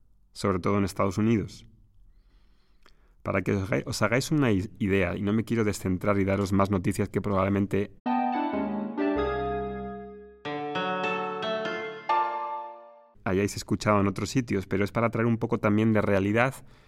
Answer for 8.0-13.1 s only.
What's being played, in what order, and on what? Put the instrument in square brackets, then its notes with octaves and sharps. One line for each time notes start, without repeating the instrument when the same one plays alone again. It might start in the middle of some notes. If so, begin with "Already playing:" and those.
[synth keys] B3 D#5 G5 A5
D4 E4 F#5 A5
D#2 G#3 C#4
D4 G4 D5 E5 A5
C2 G#4 F5 D#6 G#6
[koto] D3
F#3
A4
A3
F4
[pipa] A#3 F4 D5 A5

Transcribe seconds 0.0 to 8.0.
sobre todo en Estados Unidos? Para que os hagáis una idea, y no me quiero descentrar y daros más noticias que probablemente